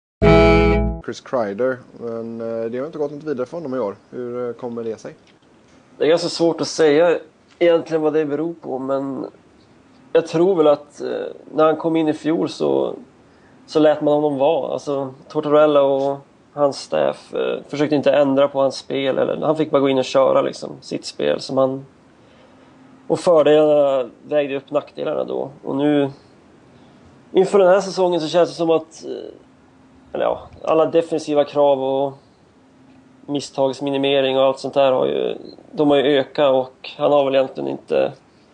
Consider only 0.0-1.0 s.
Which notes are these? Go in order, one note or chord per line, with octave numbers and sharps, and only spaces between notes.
A#1 E3 G#3 G#4 E5